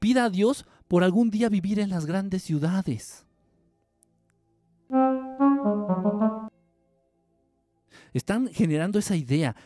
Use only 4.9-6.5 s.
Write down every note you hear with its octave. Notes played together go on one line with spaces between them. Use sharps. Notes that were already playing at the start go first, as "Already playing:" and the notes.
C4
C#4
G#3
F#3
G#3
A3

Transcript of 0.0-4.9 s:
pida a Dios por algún día vivir en las grandes ciudades.